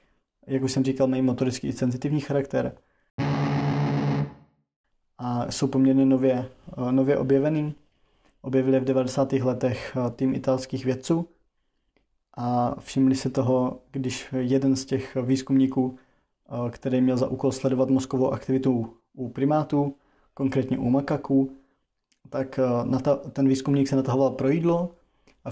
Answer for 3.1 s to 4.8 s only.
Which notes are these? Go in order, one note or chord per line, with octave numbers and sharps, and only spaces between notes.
D2 C#3